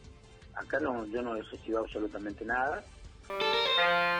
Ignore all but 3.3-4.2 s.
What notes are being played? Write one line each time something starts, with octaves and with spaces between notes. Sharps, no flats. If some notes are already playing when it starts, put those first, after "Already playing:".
Already playing: G3
A4
A#4
C5
F3